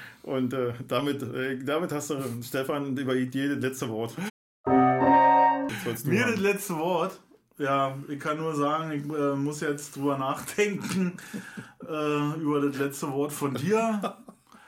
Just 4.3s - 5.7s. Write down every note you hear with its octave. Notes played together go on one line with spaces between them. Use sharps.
C3 D5 D#5 F#5
C#4 C5 D5 D#5 F#5 A5 A#5